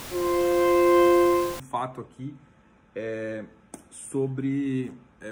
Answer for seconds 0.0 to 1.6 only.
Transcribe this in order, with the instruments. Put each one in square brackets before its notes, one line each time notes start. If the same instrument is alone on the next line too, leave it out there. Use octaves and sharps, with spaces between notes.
[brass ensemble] F4 C5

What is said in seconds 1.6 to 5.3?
fato aqui é, sobre. É,